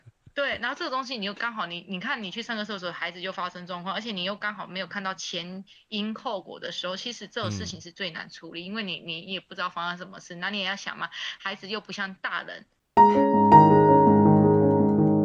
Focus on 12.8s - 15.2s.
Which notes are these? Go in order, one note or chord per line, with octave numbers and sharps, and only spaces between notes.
G#3 A#5
C#4
G#2
D#3 A#5
G#3
C#4
G#2
D#3
G#3
C#4
G#2
D#3